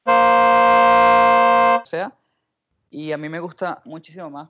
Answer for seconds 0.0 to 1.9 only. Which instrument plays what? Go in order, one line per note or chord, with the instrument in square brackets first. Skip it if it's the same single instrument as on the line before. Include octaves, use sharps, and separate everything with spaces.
[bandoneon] A#3 C5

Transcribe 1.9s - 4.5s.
sea. Y a mí me gusta muchísimo más